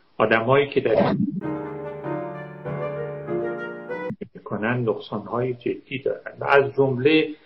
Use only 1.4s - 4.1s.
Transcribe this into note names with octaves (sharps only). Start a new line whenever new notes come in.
D#2 D3 G#3 D#4
D4
D4
D3 F#3 D4 D#4 F4
D5
D2 D3 G#3 D4 B4
D5
A#4
A#2 F3 G#3 D4 F4 G#4
A#4
A#4
D#3 F#3 B4